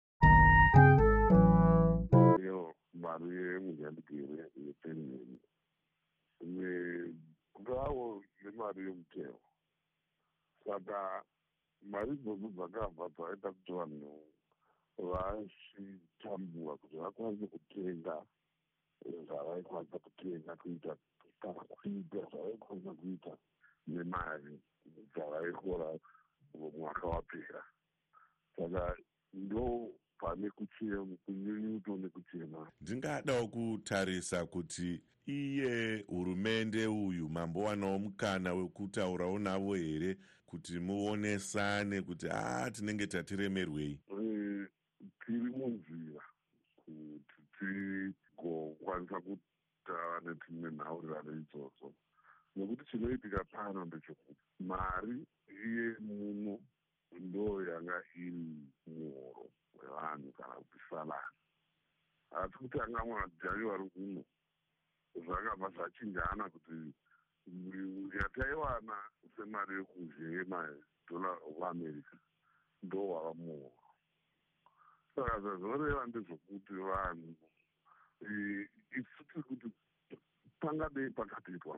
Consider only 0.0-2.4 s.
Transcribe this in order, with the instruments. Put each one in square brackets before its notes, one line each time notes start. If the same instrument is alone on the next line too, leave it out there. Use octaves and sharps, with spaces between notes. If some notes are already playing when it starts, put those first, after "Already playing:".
[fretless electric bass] F#1 B1 D#3 [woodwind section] A#5
[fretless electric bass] G2 C#3 C4 [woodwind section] G#4 G5
[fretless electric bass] G#1 [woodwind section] A4
[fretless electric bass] A1 F#3 [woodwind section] E3
[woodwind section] F2 E4 [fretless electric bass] C3 F#3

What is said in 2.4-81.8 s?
iyo mari yemunyandigere yepenheni ngavo nemari yomutero saka mari idzodzo dzakabva dzaita kuti vanhu vachitambura kuti vakwanise kutenga zvavaikwanisa kutenga kuita kana kuita zvavaikwanisa kuita nemari dzavaikora mwaka wapera saka ndo pane kunyunyuto nekuchema ndingadawo kutarisa kuti iye hurumende uyu mambowanawo mukana wekutaurawo navo here kuti muonesane kuti a tinenge tatiremerwei? Tiri munzira kuti tigokwanisa kutaura netimwe nhaurirano idzodzo nekuti chinoitika pano ndechekuti mari iye muno ndo yanga iri muhoro wevanhu kana kuti salari asi kuti anga madzai vari kuno zvakabva zvachinjana kuti yataiwana semari yekuzhe madhola oamerica ndo wava muhoro saka zvazvoreva ndezvokuti vanhu isu tiri kuti pangadei pakatoitwa